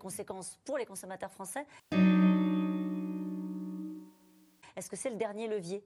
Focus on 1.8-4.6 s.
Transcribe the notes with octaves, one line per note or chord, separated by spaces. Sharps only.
F#3 D4 D#4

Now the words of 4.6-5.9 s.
Est-ce que c'est le dernier levier?